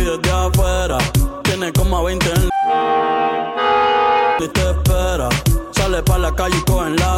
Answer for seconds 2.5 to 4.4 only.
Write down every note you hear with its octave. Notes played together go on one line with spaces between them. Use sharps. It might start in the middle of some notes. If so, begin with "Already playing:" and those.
Already playing: G5
E2 D#3 A#3
B2 A#3 D#4 G#4 B4 G#5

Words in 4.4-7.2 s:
lista de espera. Sale pa' la calle y coge en la